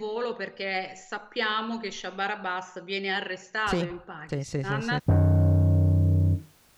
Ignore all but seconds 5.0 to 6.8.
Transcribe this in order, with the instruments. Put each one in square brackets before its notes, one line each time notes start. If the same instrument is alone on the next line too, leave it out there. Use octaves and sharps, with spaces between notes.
[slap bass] F#2 D#3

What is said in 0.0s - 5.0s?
volo perché sappiamo che Shabar Abbas viene arrestato sì, in Pakistan